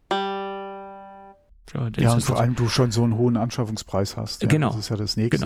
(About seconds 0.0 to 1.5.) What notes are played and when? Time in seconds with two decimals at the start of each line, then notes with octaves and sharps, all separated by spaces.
0.11 G3